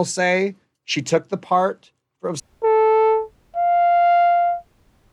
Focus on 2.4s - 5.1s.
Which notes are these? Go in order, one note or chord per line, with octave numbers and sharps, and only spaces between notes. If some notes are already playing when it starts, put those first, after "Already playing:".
A4
F5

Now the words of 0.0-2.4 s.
say she took the part of